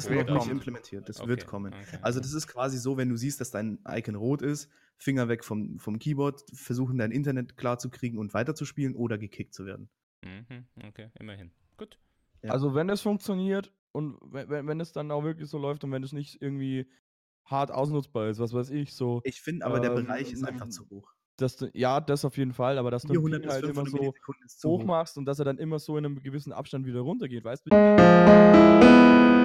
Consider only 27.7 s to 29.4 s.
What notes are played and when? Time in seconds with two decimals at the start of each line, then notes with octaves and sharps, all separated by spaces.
27.71 G#3
27.98 F3
28.27 G#3
28.54 E4
28.81 B3